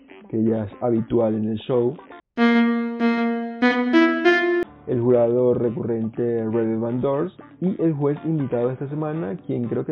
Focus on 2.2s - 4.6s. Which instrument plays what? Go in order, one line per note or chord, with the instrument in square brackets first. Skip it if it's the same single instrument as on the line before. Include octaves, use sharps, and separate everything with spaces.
[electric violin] A#3
A#3
B3
E4
F4